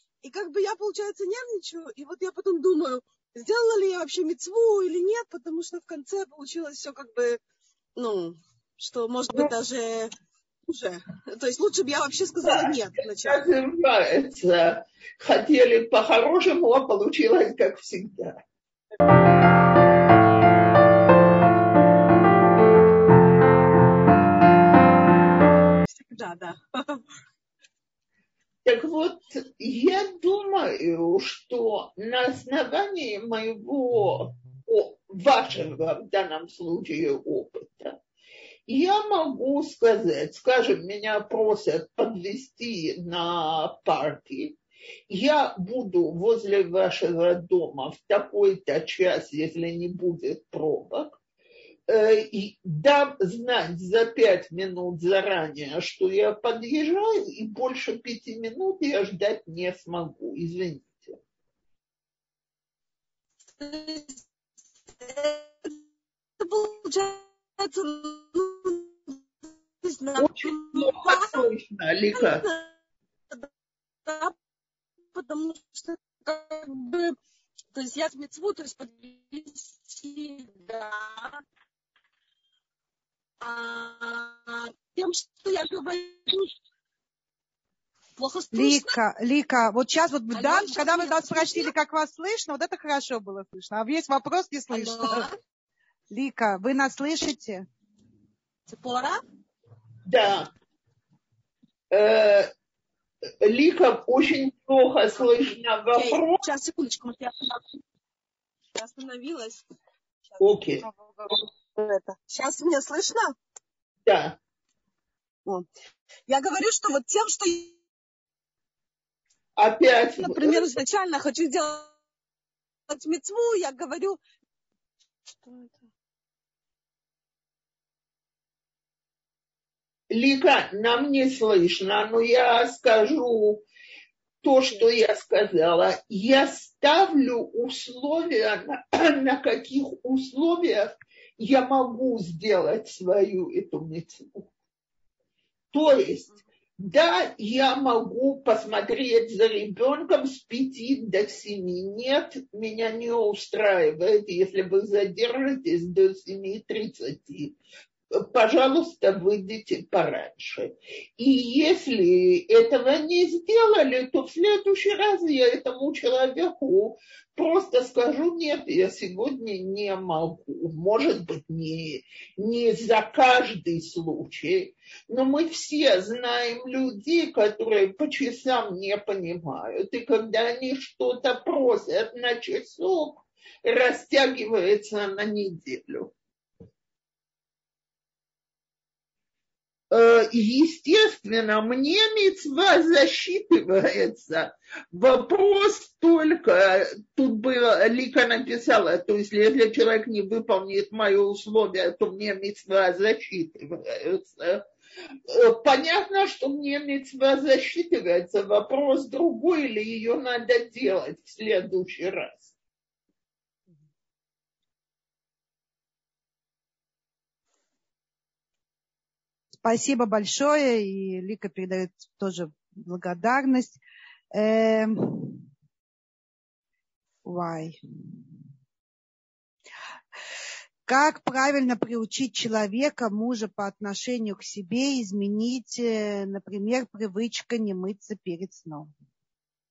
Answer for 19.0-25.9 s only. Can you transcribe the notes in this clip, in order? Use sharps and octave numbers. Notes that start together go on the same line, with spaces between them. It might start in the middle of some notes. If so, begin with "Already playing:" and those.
Already playing: F2 D4 F4
C3 F3 G4
F4
F2 F5
C3 F3 D5
A2 F5
F3 F5
A2 D5
F3 C5
A2 F4
F3 D4
A2 F4
G4
F3
A3
F2
C3 F3
F2 C4
C3 F3
G2 F4
F3 F4
G2 C4
F3
F2 D4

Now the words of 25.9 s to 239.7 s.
всегда, да. Так вот, я думаю, что на основании моего, вашего в данном случае опыта, я могу сказать, скажем, меня просят подвести на парки, я буду возле вашего дома в такой-то час, если не будет пробок, и дам знать за пять минут заранее, что я подъезжаю, и больше пяти минут я ждать не смогу. Извините. Очень плохо слышно, Лика потому что как бы, то есть я в мецву, то есть подвести, да, а, тем, что я говорю, плохо слышно. Лика, Лика, вот сейчас вот, Алло, да, сейчас когда вы нас спросили, слышно? как вас слышно, вот это хорошо было слышно. А весь вопрос не слышно. Алло, Лика, вы нас слышите? Цепора? Да. Э, Лика, очень плохо слышно вопрос. Сейчас, секундочку, может, я остановилась. Окей, Это. Сейчас меня слышно? да. Я говорю, что вот тем, что Опять, например, изначально хочу сделать мецву, я говорю, что это? Лика, нам не слышно, но я скажу то, что я сказала. Я ставлю условия, на, на каких условиях я могу сделать свою эту мецву. То есть, да, я могу посмотреть за ребенком с пяти до семи. Нет, меня не устраивает, если вы задержитесь до семи тридцати пожалуйста, выйдите пораньше. И если этого не сделали, то в следующий раз я этому человеку просто скажу, нет, я сегодня не могу. Может быть, не, не за каждый случай, но мы все знаем людей, которые по часам не понимают. И когда они что-то просят на часок, растягивается на неделю. Естественно, мне мецва засчитывается. Вопрос только, тут было, Лика написала, то есть если человек не выполнит мои условия, то мне мецва засчитывается. Э, Понятно, что мне мецва засчитывается. Вопрос другой, или ее надо делать в следующий раз. Спасибо большое, и Лика передает тоже благодарность. Эм, Why? Как правильно приучить человека, мужа по отношению к себе, изменить, э, например, привычка не мыться перед сном?